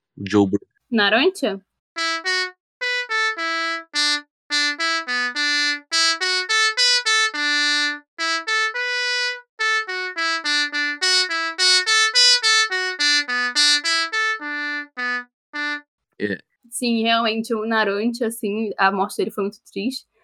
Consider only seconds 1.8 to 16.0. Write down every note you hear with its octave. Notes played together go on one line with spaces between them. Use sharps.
E4
F#4
B4
A4
E4
D4
D4
E4
B3
D4
E4
F#4
A4
B4
A4
D4
E4
A4
B4
A4
F#4
E4
D4
D4
F#4
E4
F#4
A4
B4
A4
F#4
D4
B3
D4
E4
A4
D4
B3
D4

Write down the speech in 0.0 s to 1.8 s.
O Joe Bro. Narantia?